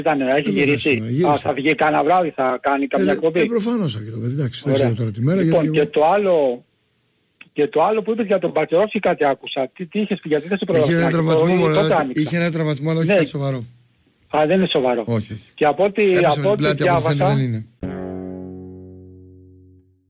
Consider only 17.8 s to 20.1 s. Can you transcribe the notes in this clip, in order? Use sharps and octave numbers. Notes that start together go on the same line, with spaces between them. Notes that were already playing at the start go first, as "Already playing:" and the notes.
F#2 C#3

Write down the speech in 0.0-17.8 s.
ήταν, έχει Εδώ γυρίσει. ήταν, γύρισε. Α, θα βγει κανένα βράδυ, θα κάνει καμιά Ε, εκπομπή. ε, προφανώς θα το παιδί, εντάξει, δεν Ωραία. ξέρω τώρα τη μέρα. Λοιπόν, γιατί και εγώ- το άλλο, και το άλλο που είπες για τον Μπατσερόφσκι κάτι άκουσα. Τι, τι είχες πει, γιατί δεν σε Είχε ένα προλαβαίνω. τραυματισμό, μόνο, τότε αλλά άνοιξα. είχε ένα τραυματισμό, αλλά όχι Ναι. κάτι σοβαρό. Α, δεν είναι σοβαρό. Όχι, όχι. Και από ό,τι, Έπεσε με από την ό,τι πλάτη, από ό,τι φαίνεται διάβασα, δεν είναι.